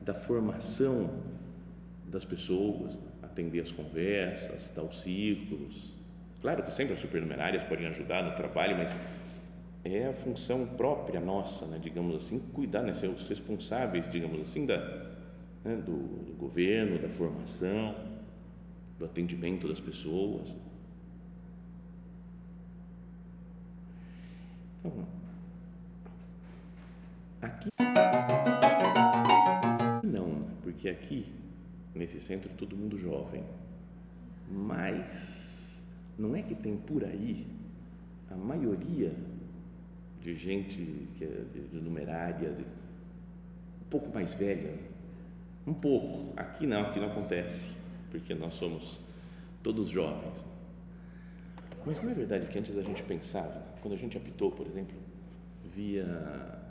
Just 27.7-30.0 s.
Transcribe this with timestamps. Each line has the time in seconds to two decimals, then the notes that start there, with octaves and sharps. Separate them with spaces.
27.80 B3
27.95 F#3 D#5 F#5
28.13 B2
28.29 C#2
28.46 B3
28.62 C#4 E5 G#5
28.80 F#3 B5
28.95 A#2 F#5 A#5
29.13 A#2
29.25 B5
29.29 C#4 F#5 A#5
29.46 F#3
29.63 A#2
29.79 A#2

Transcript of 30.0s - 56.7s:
não, né, porque aqui, nesse centro, todo mundo jovem, mas não é que tem por aí a maioria de gente que é de numerárias, um pouco mais velha, um pouco. Aqui não, aqui não acontece, porque nós somos todos jovens. Mas não é verdade que antes a gente pensava, quando a gente apitou, por exemplo, via.